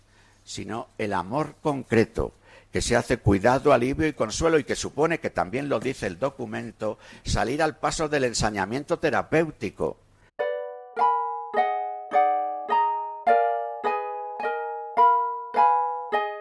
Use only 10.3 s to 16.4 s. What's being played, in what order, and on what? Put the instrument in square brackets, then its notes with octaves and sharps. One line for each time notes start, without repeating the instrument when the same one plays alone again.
[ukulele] B4 D5 F#5
A#4 F5 G#5 B5
G#4 D#5 F#5
D#4 G#4 D5 F#5
G#4 D#5 A#5
A#4 D5 F5 G#5
G#4 B4 D#5 G#5
A#4 D#5 G#5
A#4 F5 B5
B4 F5 G#5 B5
G#4 D#5 G#5